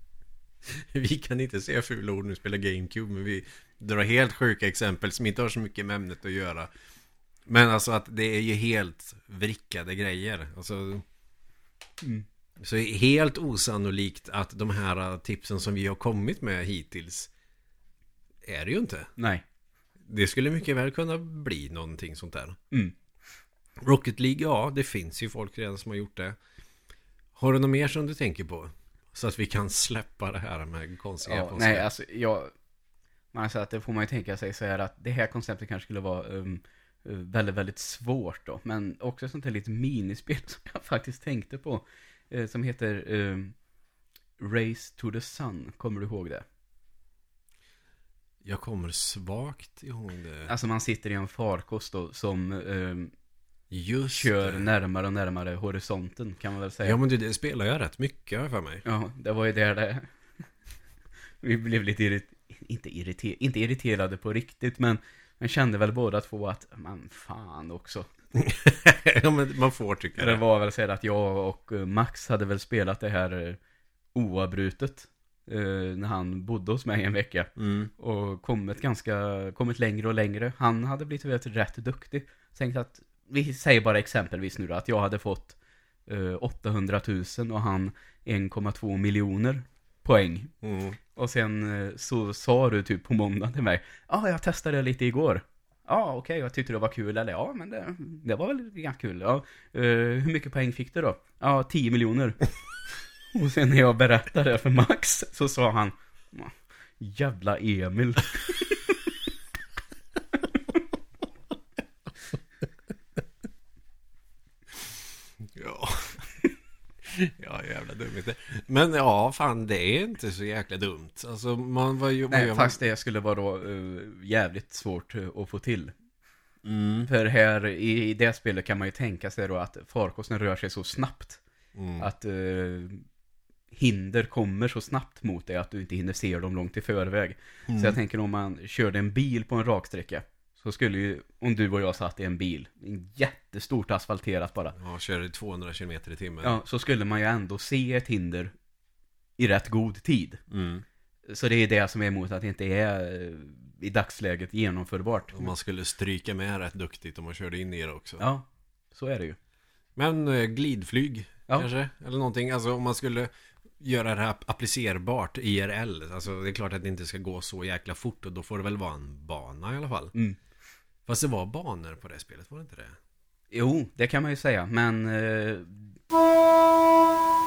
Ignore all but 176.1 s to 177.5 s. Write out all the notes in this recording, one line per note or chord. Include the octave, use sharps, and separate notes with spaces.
E4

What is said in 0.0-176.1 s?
Vi kan inte säga fula ord när vi spelar GameCube Men vi drar helt sjuka exempel som inte har så mycket med ämnet att göra Men alltså att det är ju helt vrickade grejer Alltså Mm. Så är helt osannolikt att de här tipsen som vi har kommit med hittills Är det ju inte Nej. Det skulle mycket väl kunna bli någonting sånt där Mm. Rocket League, ja det finns ju folk redan som har gjort det Har du något mer som du tänker på? Så att vi kan släppa det här med konstiga Ja, nej, alltså jag... Man alltså att det får man ju tänka sig så här att det här konceptet kanske skulle vara um, uh, väldigt, väldigt svårt då. Men också sånt här litet minispel som jag faktiskt tänkte på. eh, som heter um, Race to the Sun. Kommer du ihåg det? Jag kommer svagt ihåg det. Alltså man sitter i en farkost då som um, Just kör det. närmare och närmare horisonten kan man väl säga. Ja men du, det spelar jag rätt mycket för mig. Ja, det var ju där det... Vi blev lite irrit... inte, irriter... inte irriterade på riktigt, men jag kände väl båda två att, man fan också. ja men man får tycka Det det. var väl så att jag och eh, Max hade väl spelat det här eh, oavbrutet. Eh, När han bodde hos mig en vecka. Mm. Och kommit ganska, kommit längre och längre. Han hade blivit rätt, rätt duktig. Tänkte att, vi säger bara exempelvis nu då, att jag hade fått eh, 800 000 och han 1,2 miljoner poäng. Mm. Och sen eh, så sa du typ på måndag till mig, ja ah, jag testade lite igår. Ja okej, jag tyckte det var kul, eller ja men det, det var väl ganska kul. Ja, eh, hur mycket poäng fick du då? Ja, 10 miljoner. och sen när jag berättade det för Max så sa han, "Ja, jävla Emil. Ja. ja, jävla dumheter. Men ja, fan det är inte så jäkla dumt. Alltså man var ju... Nej, man? fast det skulle vara då eh, jävligt svårt eh, att få till. Mm. För här i, i det spelet kan man ju tänka sig då att farkosten rör sig så snabbt. Mm. Att eh, hinder kommer så snabbt mot dig att du inte hinner se dem långt i förväg. Mm. Så jag tänker om man körde en bil på en raksträcka. Så skulle ju, om du och jag satt i en bil, en jättestort asfalterat bara. Ja, kör 200 km i timmen. Ja, så skulle man ju ändå se ett hinder i rätt god tid. Mm. Så det är det som är emot att det inte är eh, i dagsläget genomförbart. Och man skulle stryka med rätt duktigt om man körde in i det också. Ja, så är det ju. Men eh, glidflyg Ja. kanske? Eller någonting. Alltså om man skulle göra det här applicerbart IRL. Alltså det är klart att det inte ska gå så jäkla fort och då får det väl vara en bana i alla fall. Mm. Fast det var banor på det spelet, var det inte det? Jo, det kan man ju säga, men eh,